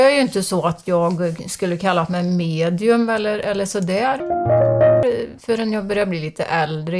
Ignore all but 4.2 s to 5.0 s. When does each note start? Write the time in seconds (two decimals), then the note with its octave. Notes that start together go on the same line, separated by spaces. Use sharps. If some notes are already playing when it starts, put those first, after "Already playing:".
Already playing: F4 D#5
4.30 F5
4.45 A#2 D#5
4.60 C#5
4.81 D#5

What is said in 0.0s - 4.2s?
jag ju inte så att jag skulle kalla mig medium eller, eller sådär